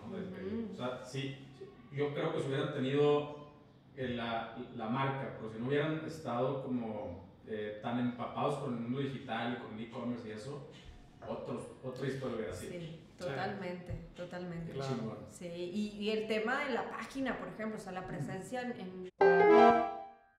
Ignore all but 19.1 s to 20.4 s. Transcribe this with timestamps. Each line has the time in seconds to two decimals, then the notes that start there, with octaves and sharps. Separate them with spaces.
19.21 F3 G4
19.40 G#4
19.48 A#3 E4
19.58 G5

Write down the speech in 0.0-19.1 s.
¿no? o sea, sí, yo creo que si hubieran tenido eh, la, la, marca, pero si no hubieran estado como eh, tan empapados con el mundo digital y con el e-commerce y eso, otros, otra historia hubiera sido. Sí, totalmente, totalmente. Sí, y, y, el tema de la página, por ejemplo, o sea, la presencia en